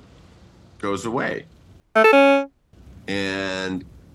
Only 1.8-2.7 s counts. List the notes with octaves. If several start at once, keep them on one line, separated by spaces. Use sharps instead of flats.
A3
A4
C#4